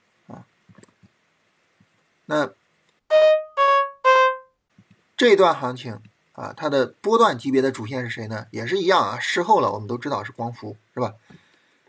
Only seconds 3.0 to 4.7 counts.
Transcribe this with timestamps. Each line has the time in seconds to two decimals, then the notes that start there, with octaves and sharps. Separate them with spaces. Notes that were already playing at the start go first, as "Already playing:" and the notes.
3.11 D#5
3.58 C#5
4.05 C5